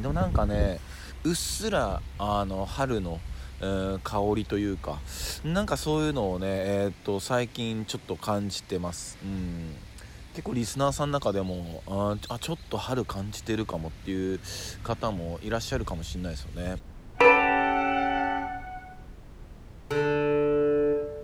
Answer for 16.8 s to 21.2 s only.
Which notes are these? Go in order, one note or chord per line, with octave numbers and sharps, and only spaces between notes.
C#4 G4 A4 B4 F#5
D3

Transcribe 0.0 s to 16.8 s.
でもなんかねうっすらあの春の、うん香りというかなんかそういうのをねえーっと最近ちょっと感じてます。うん。結構リスナーさんの中でもああちょっと春感じてるかもっていう方もいらっしゃるかもしれないですよね。